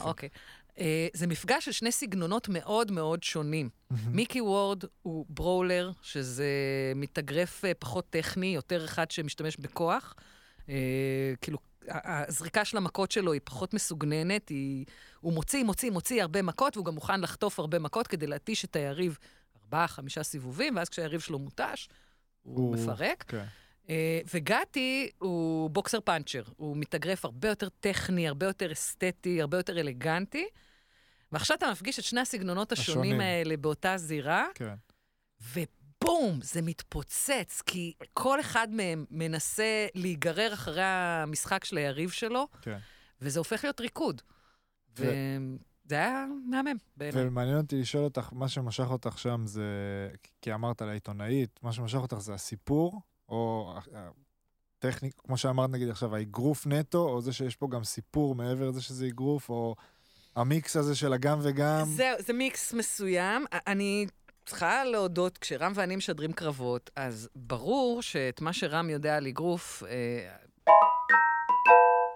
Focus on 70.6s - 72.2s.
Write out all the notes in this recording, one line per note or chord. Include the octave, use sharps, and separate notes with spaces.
D#5 E5 G#5 B5 C6
B5 D#6
A#5 E6 G6 A#6
B5
B4 F5 A5 B5 G6 E7